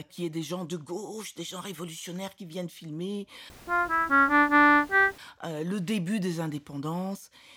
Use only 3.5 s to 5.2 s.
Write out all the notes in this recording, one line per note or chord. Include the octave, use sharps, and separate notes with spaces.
F4
E4
C#4
D4
D4
G4